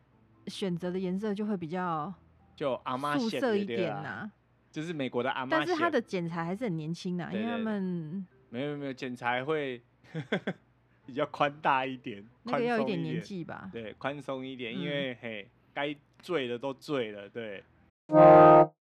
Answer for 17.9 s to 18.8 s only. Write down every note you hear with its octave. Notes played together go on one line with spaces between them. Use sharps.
D#3 F3 D#4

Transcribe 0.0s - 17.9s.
选择的颜色就会比较就阿妈素色一点呐、啊。就是美国的阿妈。但是他的剪裁还是很年轻的，因为他们没有没有剪裁会。比较宽大一点，那个要有一点年纪吧？对，宽松一点，因为、嗯、嘿，该醉的都醉了，对，